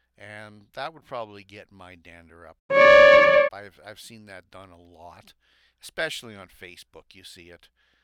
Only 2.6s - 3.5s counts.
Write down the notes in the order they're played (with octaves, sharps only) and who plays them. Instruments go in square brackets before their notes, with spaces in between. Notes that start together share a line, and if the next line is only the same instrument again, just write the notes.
[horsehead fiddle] C#5 D5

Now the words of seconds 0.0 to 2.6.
and that would probably get my dander up.